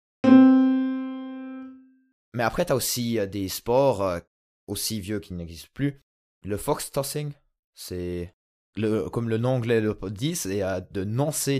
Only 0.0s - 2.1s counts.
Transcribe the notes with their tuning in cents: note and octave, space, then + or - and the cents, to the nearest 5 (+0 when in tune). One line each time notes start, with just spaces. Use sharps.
C4 +0 B4 +0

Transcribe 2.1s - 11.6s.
Mais après, t'as aussi euh, des sports aussi vieux qui n'existent plus. Le fox tossing, c'est le comme le nom anglais le dit, c'est de nancer